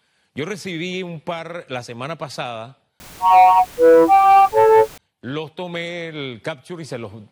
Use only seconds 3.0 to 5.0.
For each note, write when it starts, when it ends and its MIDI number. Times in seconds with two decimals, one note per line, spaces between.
3.22 3.58 78
3.22 3.58 82
3.22 3.58 85
3.78 4.03 64
3.78 4.03 71
4.08 4.44 79
4.08 4.44 86
4.53 4.79 69
4.53 4.79 73
4.53 4.79 81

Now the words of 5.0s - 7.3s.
los tomé el capture y se los